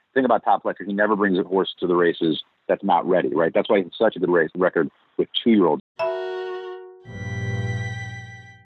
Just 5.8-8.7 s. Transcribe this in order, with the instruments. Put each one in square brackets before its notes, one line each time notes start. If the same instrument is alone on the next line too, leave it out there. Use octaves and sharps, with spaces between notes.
[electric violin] F#4 A#4 [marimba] E5 A5 B5
[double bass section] A#1 G2 [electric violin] G5 B6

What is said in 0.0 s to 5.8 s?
think about Todd Pletcher. He never brings a horse to the races that's not ready, right? That's why he has such a good race record with two year olds.